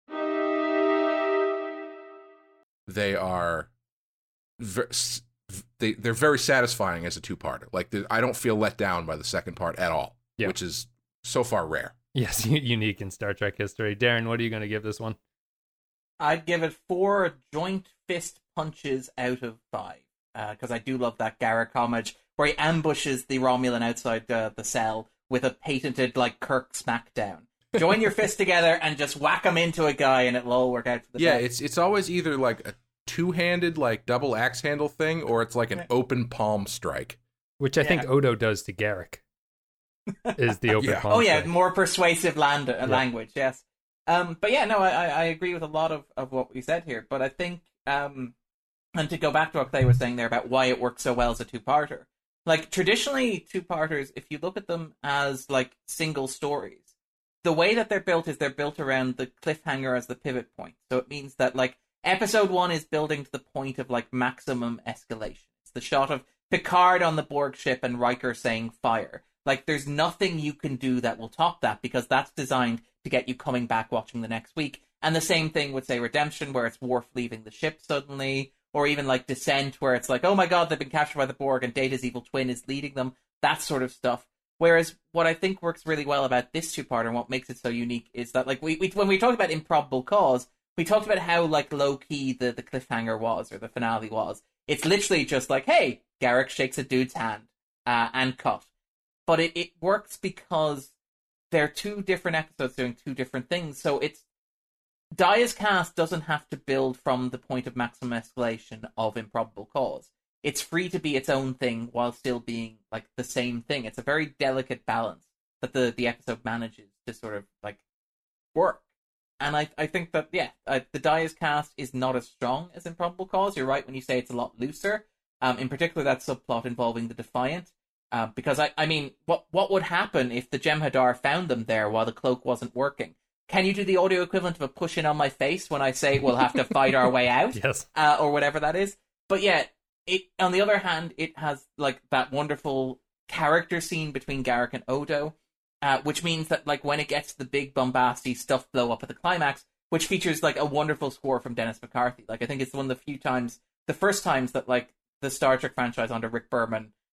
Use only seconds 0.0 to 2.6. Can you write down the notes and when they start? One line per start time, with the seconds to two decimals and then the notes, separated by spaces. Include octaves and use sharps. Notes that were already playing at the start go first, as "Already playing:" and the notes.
0.11 D#4 G4 E5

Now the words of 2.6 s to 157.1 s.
they are, ver- s- they they're very satisfying as a two parter. Like I don't feel let down by the second part at all, Yeah. which is so far rare. yes, unique in Star Trek history. Darren, what are you going to give this one? I'd give it four joint fist punches out of five because I do love that Garak homage where he ambushes the Romulan outside uh, the cell with a patented like Kirk smackdown. Join your fists together and just whack them into a guy, and it'll all work out for the yeah, best. it's it's always either like a two handed like double axe handle thing, or it's like an open palm strike. Which I think Odo does to Garak. Is the open Yeah. palm Oh yeah, strike. more persuasive land- uh, language. Yes. Um, but yeah, no, I, I I agree with a lot of, of what we said here. But I think, um, and to go back to what Clay was saying there about why it works so well as a two-parter. Like traditionally, two-parters, if you look at them as like single stories, the way that they're built is they're built around the cliffhanger as the pivot point. So it means that like episode one is building to the point of like maximum escalation. It's the shot of Picard on the Borg ship and Riker saying fire. Like there's nothing you can do that will top that because that's designed to get you coming back watching the next week. And the same thing with say Redemption where it's Worf leaving the ship suddenly, or even like Descent where it's like, oh my god, they've been captured by the Borg and Data's evil twin is leading them. That sort of stuff. Whereas what I think works really well about this two-parter and what makes it so unique is that like we, we when we talked about improbable cause, we talked about how like low key the, the cliffhanger was or the finale was. It's literally just like, hey, Garak shakes a dude's hand uh, and cut. But it, it works because they're two different episodes doing two different things. So it's Die is Cast doesn't have to build from the point of maximum escalation of improbable cause. It's free to be its own thing while still being like the same thing. It's a very delicate balance that the, the episode manages to sort of like work. And I, I think that, yeah, the Die is Cast is not as strong as Improbable Cause. You're right when you say it's a lot looser. Um, in particular, that subplot involving the Defiant. Uh, because I, I mean, what, what would happen if the Jem'Hadar found them there while the cloak wasn't working? Can you do the audio equivalent of a push in on my face when I say we'll have to fight our way out? Yes. uh, or whatever that is. But yeah, it on the other hand, it has like that wonderful character scene between Garak and Odo, uh, which means that like when it gets the big bombasty stuff blow up at the climax, which features like a wonderful score from Dennis McCarthy. Like I think it's one of the few times, the first times that like the Star Trek franchise under Rick Berman